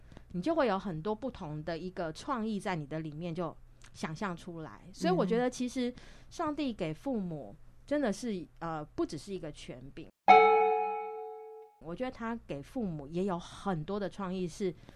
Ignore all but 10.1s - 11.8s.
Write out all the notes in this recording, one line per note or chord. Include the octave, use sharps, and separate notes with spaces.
A4 F#5 G#5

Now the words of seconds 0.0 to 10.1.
你就会有很多不同的一个创意在你的里面就想象出来。所以我觉得，其实上帝给父母真的是呃，不只是一个权柄。